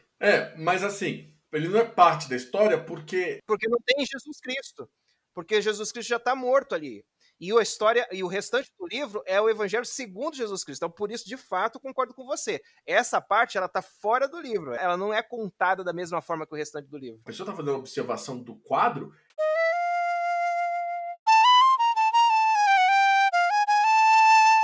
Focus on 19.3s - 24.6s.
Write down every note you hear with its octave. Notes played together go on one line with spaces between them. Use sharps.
D#5
E5
F5
A5
B5
C6
A#5
A5
A#5
A5
G#5
G5
F#5
G5
F5
G#5
G#5
A5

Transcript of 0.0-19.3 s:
É, mas assim, ele não é parte da história porque. Porque não tem Jesus Cristo. Porque Jesus Cristo já está morto ali. E a história e o restante do livro é o Evangelho segundo Jesus Cristo. Então, por isso, de fato, concordo com você. Essa parte ela está fora do livro. Ela não é contada da mesma forma que o restante do livro. A pessoa está fazendo a observação do quadro